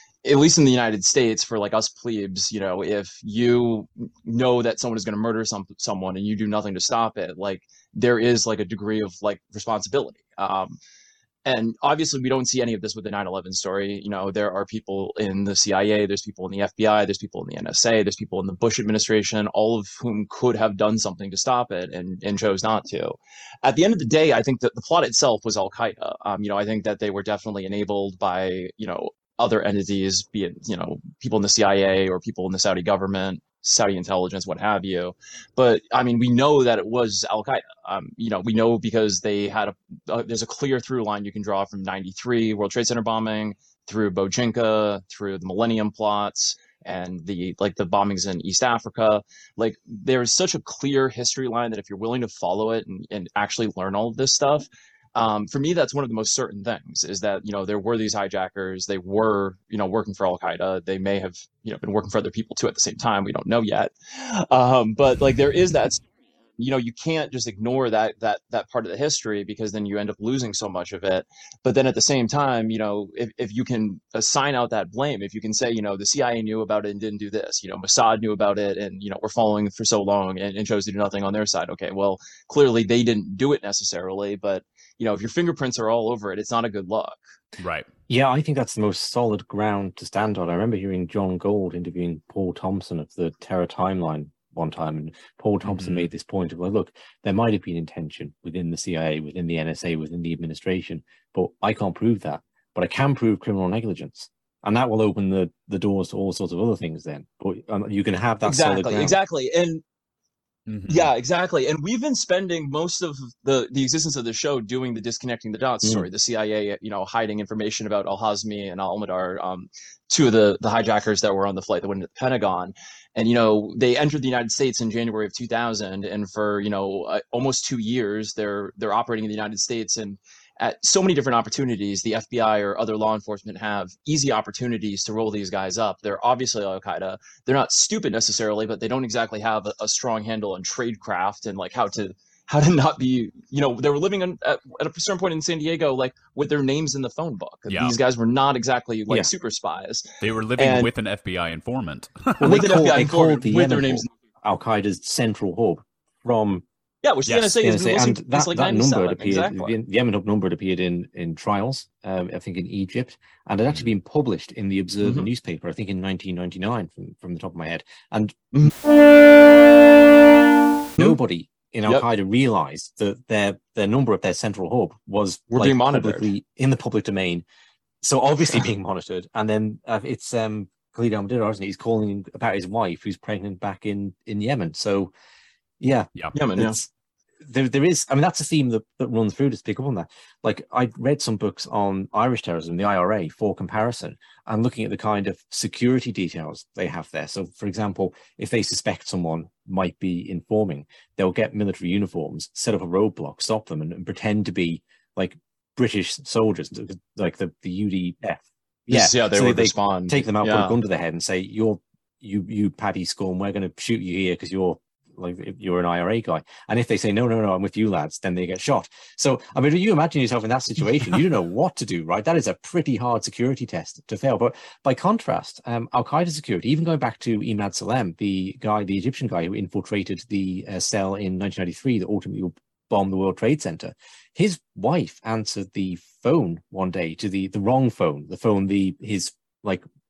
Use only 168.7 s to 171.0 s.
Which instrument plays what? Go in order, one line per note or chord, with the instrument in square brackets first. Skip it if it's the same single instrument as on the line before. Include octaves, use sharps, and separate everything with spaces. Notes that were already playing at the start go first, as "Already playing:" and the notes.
[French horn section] A#3 D4